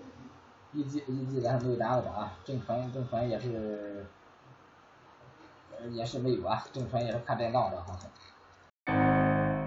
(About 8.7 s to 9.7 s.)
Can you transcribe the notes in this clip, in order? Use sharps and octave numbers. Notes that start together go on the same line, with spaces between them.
G#1 C4 D#4 F#5 A6 C#7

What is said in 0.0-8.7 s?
一季一季咱是没有单子的啊，正纯正纯也是也是没有啊，正纯也是看震荡的行情。